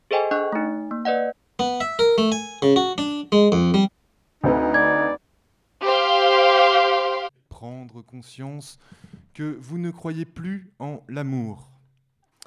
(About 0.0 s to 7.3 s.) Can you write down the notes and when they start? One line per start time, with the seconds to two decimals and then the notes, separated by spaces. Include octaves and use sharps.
0.11 G#4 A4 C5 D#5 G5 G#5
0.31 D4 D#5 C#6 F#6
0.52 A3 D#4
0.91 A#3
1.05 B4 D5 D#5 F#5
1.59 B3
1.81 E5
1.99 A#4
2.18 A3
2.32 G#5
2.62 C#3
2.76 F#4
2.98 D4
3.32 G#3
3.52 F2
3.74 G3
4.44 D2 C4 D#4 B4
4.74 D5 G#6
5.82 G4 C5 F5 G5 C6